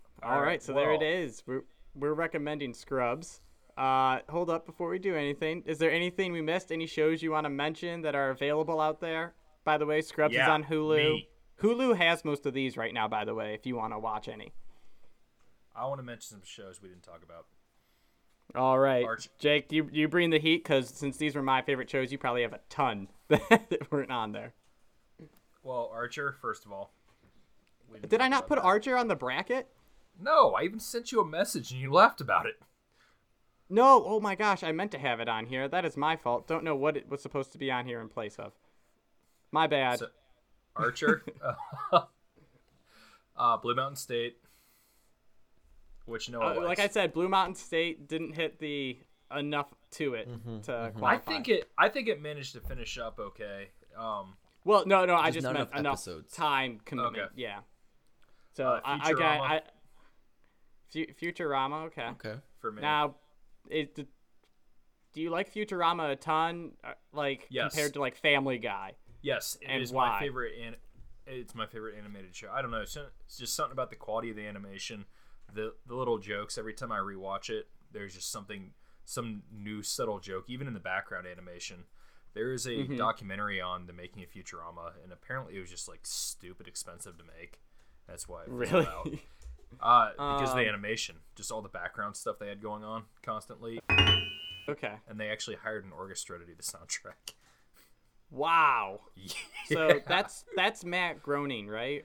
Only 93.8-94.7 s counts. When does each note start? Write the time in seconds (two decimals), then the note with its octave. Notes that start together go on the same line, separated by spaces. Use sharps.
93.90 D#7
93.98 F7
94.07 F#7